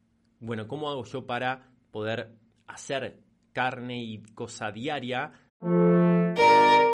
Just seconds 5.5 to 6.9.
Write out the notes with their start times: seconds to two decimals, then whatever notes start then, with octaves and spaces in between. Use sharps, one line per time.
5.63 F3 A3
6.37 G#1 A#4 D5